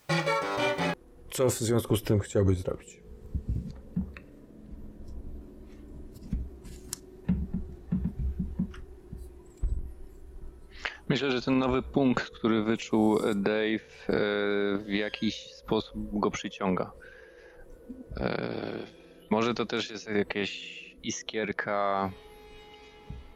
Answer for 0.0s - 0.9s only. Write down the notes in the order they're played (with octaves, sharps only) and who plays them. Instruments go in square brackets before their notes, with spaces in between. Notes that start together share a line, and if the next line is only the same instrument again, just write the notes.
[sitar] D#3
A4 C#5
G2
A#2 D4
E2 G#4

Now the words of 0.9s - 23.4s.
Co w związku z tym chciałbyś zrobić? Myślę, że ten nowy punkt, który wyczuł Dave, e, w jakiś sposób go przyciąga. Może to też jest jakieś iskierka.